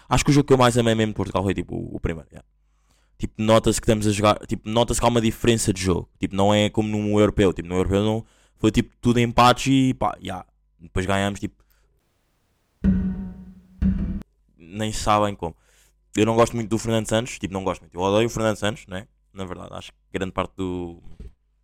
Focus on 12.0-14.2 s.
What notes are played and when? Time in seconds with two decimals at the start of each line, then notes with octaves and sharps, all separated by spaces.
12.84 F#3
13.82 F#3
13.98 E3